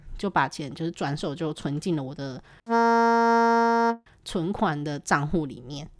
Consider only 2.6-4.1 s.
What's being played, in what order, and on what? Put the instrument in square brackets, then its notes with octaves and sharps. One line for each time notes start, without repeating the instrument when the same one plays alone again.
[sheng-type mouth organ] A#3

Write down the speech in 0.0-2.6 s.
就把钱就是转手就存进了我的